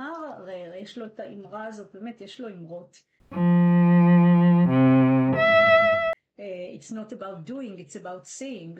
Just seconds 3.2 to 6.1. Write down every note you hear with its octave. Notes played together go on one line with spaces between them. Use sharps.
F3
C3
E5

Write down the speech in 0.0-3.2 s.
הרי יש לו את האמרה הזאת, באמת יש לו אמרות.